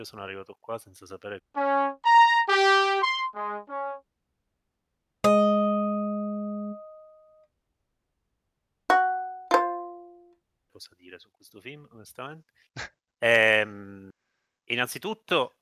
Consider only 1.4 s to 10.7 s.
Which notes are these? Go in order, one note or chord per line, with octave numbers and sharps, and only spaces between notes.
C#4
A#5
G4
C6
G#3
C#4
G#3 D#5
F#4
F4 C5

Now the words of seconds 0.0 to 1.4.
io sono arrivato qua senza sapere